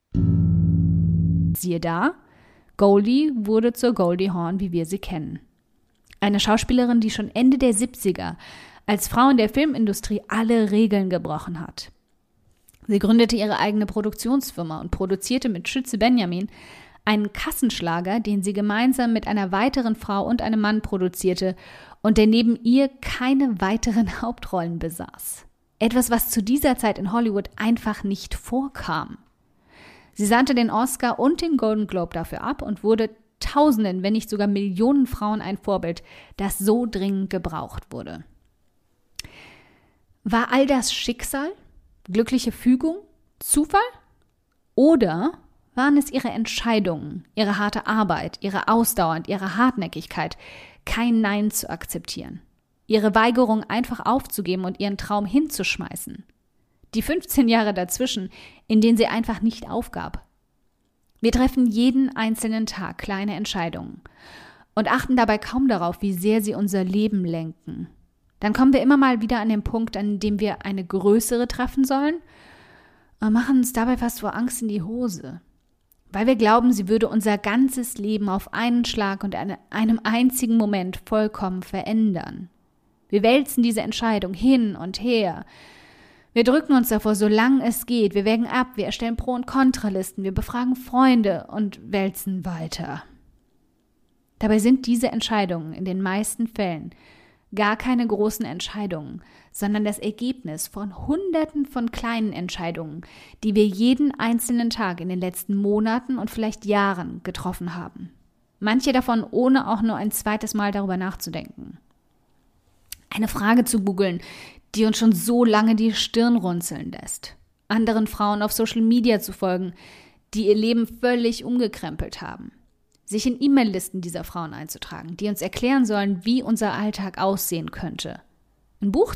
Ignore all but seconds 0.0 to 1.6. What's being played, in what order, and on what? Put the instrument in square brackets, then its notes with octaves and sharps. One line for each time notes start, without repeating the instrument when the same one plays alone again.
[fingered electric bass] A1 F#2